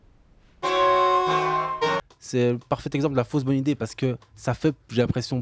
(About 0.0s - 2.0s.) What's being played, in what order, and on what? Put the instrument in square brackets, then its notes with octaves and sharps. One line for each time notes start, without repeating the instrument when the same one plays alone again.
[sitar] C4 E4 C#5 [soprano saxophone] F#4 [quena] C6
[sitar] D#3 A3 C4
[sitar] F2 A2 D#3 [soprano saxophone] A#4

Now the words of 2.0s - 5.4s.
C'est le parfait exemple de la fausse bonne idée parce que ça fait, j'ai l'impression,